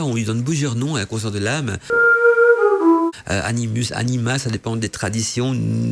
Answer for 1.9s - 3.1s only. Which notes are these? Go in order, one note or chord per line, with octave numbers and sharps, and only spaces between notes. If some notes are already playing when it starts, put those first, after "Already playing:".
Already playing: A#4
G#4
G4
E4